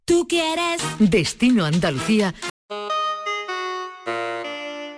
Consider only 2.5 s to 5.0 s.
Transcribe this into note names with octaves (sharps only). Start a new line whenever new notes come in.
G#3
D#5
G#4
F#4
A#2
D4